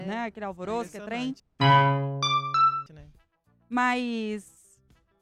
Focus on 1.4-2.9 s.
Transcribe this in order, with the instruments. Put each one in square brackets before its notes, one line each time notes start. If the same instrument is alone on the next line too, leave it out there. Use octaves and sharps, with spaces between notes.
[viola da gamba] C#3 [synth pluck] B5
[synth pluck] D6
E6